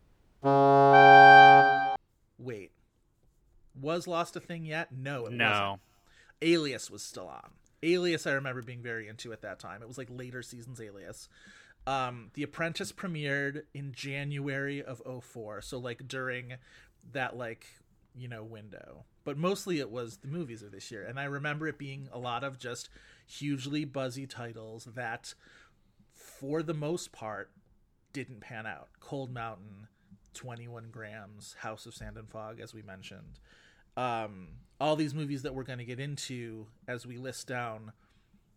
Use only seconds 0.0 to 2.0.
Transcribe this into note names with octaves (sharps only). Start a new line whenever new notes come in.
C#3
G5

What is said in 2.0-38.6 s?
Wait, was Lost a thing yet? No, it wasn't. No. Alias was still on. Alias, I remember being very into at that time. It was like later seasons Alias. Um, the Apprentice premiered in January of 04, so like during that like you know window. But mostly it was the movies of this year, and I remember it being a lot of just hugely buzzy titles that, for the most part, didn't pan out. Cold Mountain, 21 Grams, House of Sand and Fog, as we mentioned. Um, all these movies that we're going to get into as we list down